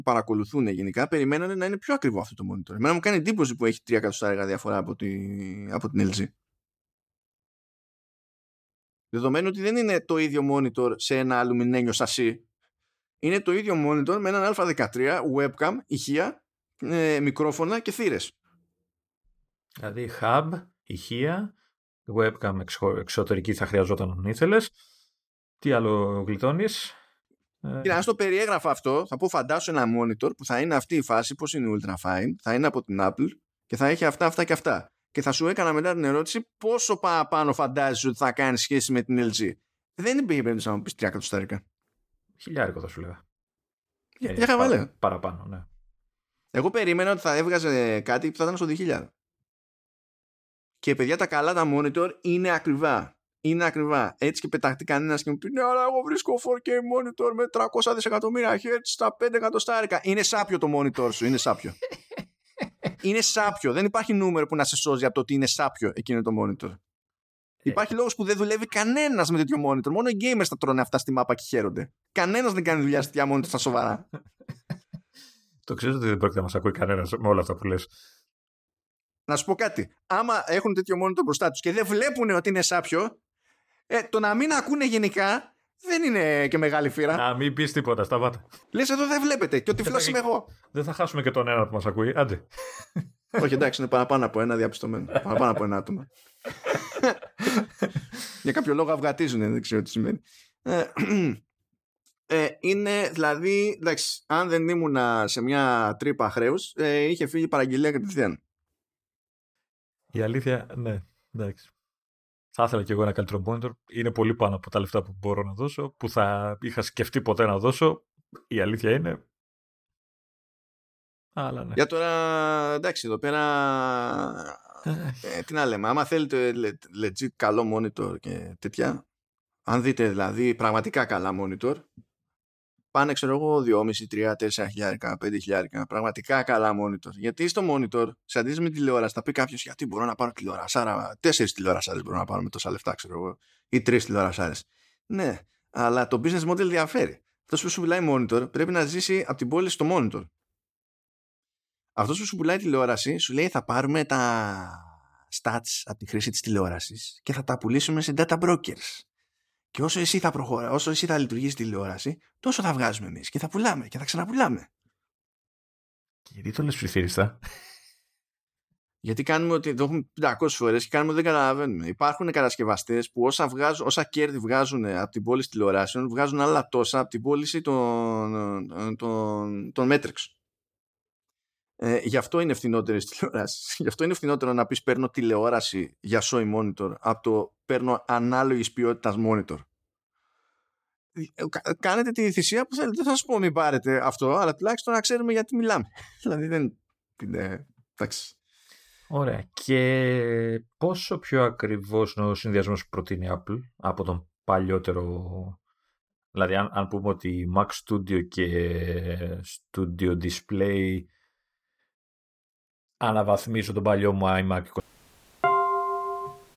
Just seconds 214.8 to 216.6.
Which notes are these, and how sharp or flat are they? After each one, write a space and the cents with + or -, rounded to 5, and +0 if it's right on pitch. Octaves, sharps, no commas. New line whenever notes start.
G4 +0 F5 +0 C6 +0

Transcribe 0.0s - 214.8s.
παρακολουθούν γενικά, περιμένανε να είναι πιο ακριβό αυτό το monitor. Εμένα μου κάνει εντύπωση που έχει 3 εκατοστάρια διαφορά από, τη, από την LG. Δεδομένου ότι δεν είναι το ίδιο monitor σε ένα αλουμινένιο σασί. Είναι το ίδιο monitor με έναν α13, webcam, ηχεία, ε, μικρόφωνα και θύρες. Δηλαδή hub, ηχεία, webcam εξωτερική θα χρειαζόταν αν ήθελες. Τι άλλο γλιτώνεις; Ε, Κοίτα, αν το περιέγραφα αυτό, θα πω φαντάσου ένα monitor που θα είναι αυτή η φάση, πώς είναι ultra fine, θα είναι από την Apple και θα έχει αυτά, αυτά και αυτά και θα σου έκανα μετά την ερώτηση πόσο παραπάνω φαντάζεσαι ότι θα κάνεις σχέση με την LG. Δεν υπήρχε περίπτωση να μου πεις 3 εκατοστάρικα. Χιλιάρικο θα σου λέγα. Για, ε, για χαβαλέ. Παραπάνω, ναι. Εγώ περίμενα ότι θα έβγαζε κάτι που θα ήταν στο 2000. Και παιδιά τα καλά τα monitor είναι ακριβά. Είναι ακριβά. Έτσι και πεταχτεί κανένας και μου πει Ναι, αλλά εγώ βρίσκω 4K monitor με 300 δισεκατομμύρια Hz στα 5 εκατοστάρικα. Είναι σάπιο το monitor σου, είναι σάπιο. είναι σάπιο. Δεν υπάρχει νούμερο που να σε σώζει από το ότι είναι σάπιο εκείνο το monitor. Ε. Υπάρχει λόγος που δεν δουλεύει κανένας με τέτοιο monitor. Μόνο οι gamers θα τρώνε αυτά στη μάπα και χαίρονται. Κανένας δεν κάνει δουλειά στη τέτοια monitor στα σοβαρά. το ξέρω ότι δεν πρόκειται να μας ακούει κανένας με όλα αυτά που λες. Να σου πω κάτι. Άμα έχουν τέτοιο monitor μπροστά τους και δεν βλέπουν ότι είναι σάπιο, ε, το να μην ακούνε γενικά δεν είναι και μεγάλη φύρα. Να μην πεις τίποτα, σταμάτα. Λες εδώ δεν βλέπετε και ότι τυφλό είμαι εγώ. Δεν θα χάσουμε και τον ένα που μας ακούει. Άντε. Όχι, εντάξει, είναι παραπάνω από ένα διαπιστωμένο. παραπάνω από ένα άτομο. Για κάποιο λόγο αυγατίζουν, δεν ξέρω τι σημαίνει. Ε, ε, είναι δηλαδή, εντάξει, αν δεν ήμουν σε μια τρύπα χρέους, ε, είχε φύγει παραγγελία κατευθείαν. Η αλήθεια, ναι, εντάξει. Θα ήθελα και εγώ ένα καλύτερο monitor. Είναι πολύ πάνω από τα λεφτά που μπορώ να δώσω, που θα είχα σκεφτεί ποτέ να δώσω. Η αλήθεια είναι. Αλλά ναι. Για τώρα, εντάξει, εδώ πέρα. ε, τι να λέμε, άμα θέλετε legit καλό monitor και τέτοια, αν δείτε δηλαδή πραγματικά καλά monitor, πάνε ξέρω εγώ 2,5, 3, 4 χιλιάρικα, 5 χιλιάρικα. Πραγματικά καλά monitor. Γιατί στο monitor, σε αντίθεση με τηλεόραση, θα πει κάποιος γιατί μπορώ να πάρω τηλεόρασάρα. Τέσσερις τηλεόρασάρε μπορώ να πάρω με τόσα λεφτά, ξέρω εγώ. Ή τρεις τηλεόρασάρε. Ναι, αλλά το business model διαφέρει. Αυτός που σου πουλάει monitor πρέπει να ζήσει από την πόλη στο monitor. Αυτός που σου πουλάει τηλεόραση σου λέει θα πάρουμε τα stats από τη χρήση της τηλεόρασης και θα τα πουλήσουμε σε data brokers. Και όσο εσύ θα προχωρά, όσο εσύ θα λειτουργήσεις τηλεόραση, τόσο θα βγάζουμε εμείς και θα πουλάμε και θα ξαναπουλάμε. Και γιατί το λες ψιθύριστα. Γιατί κάνουμε ότι το έχουμε 500 φορές και κάνουμε ότι δεν καταλαβαίνουμε. Υπάρχουν κατασκευαστές που όσα, βγάζουν, όσα κέρδη βγάζουν από την πώληση τηλεοράσεων, βγάζουν άλλα τόσα από την πώληση των, των, των Matrix. Ε, γι' αυτό είναι φθηνότερε τηλεοράσεις. Γι' αυτό είναι φθηνότερο να πεις παίρνω τηλεόραση για Sony Monitor από το παίρνω ανάλογης ποιότητας monitor. Ε, κάνετε τη θυσία που θέλετε. Δεν θα σας πω μην πάρετε αυτό, αλλά τουλάχιστον να ξέρουμε γιατί μιλάμε. δηλαδή δεν. είναι εντάξει. Ωραία. Και πόσο πιο ακριβώς είναι ο συνδυασμός που προτείνει η Apple από τον παλιότερο; Δηλαδή, αν, αν πούμε ότι Mac Studio και Studio Display αναβαθμίζω τον παλιό μου iMac